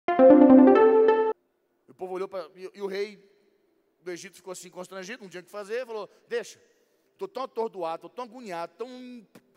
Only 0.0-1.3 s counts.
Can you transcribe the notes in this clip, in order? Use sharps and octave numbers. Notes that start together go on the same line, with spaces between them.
F4
C4
D4
D4
C4
D4
G4
A4
A4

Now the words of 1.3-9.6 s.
O povo olhou para, e, e o rei do Egito ficou assim constrangido, não tinha o que fazer, falou, deixa, estou tão atordoado, estou tão agoniado, tão,